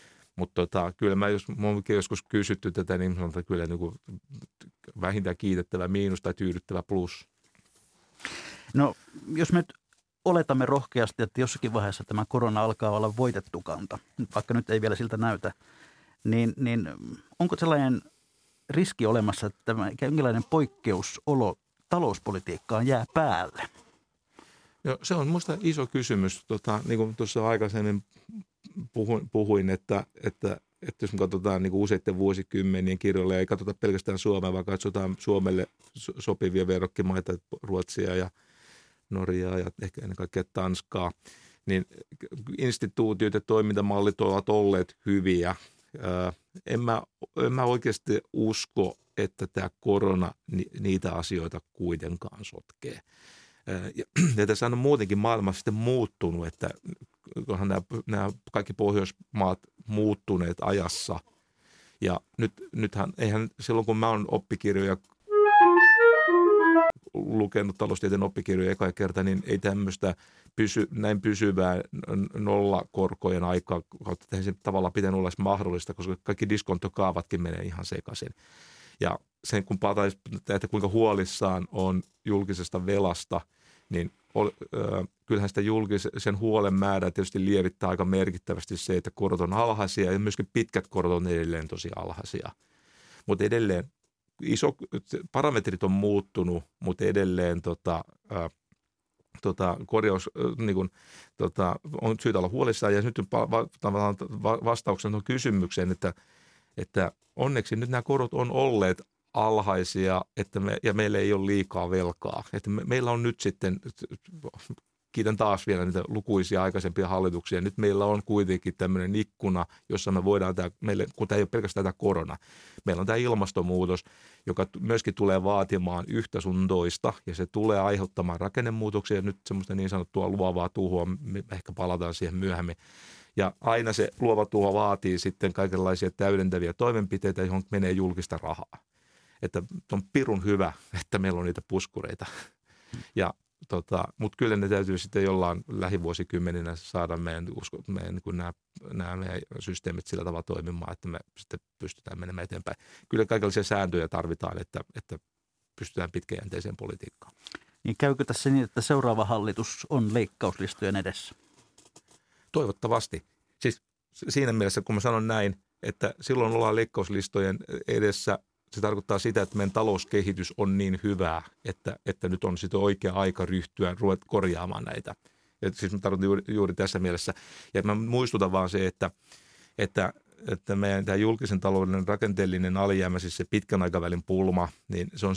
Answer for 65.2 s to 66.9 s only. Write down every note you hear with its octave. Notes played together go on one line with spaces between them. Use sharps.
G#4
G#5
F4
A5
A#4
D#5
F4
G#4
E4
E5